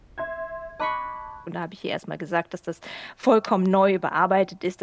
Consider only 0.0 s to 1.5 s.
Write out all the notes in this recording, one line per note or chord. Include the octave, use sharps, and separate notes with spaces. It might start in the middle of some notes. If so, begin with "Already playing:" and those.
E5 C6 G#6
D#5 A5 B5 C#6 D6 F#6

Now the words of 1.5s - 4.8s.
Und da habe ich ihr erstmal gesagt, dass das vollkommen neu überarbeitet ist.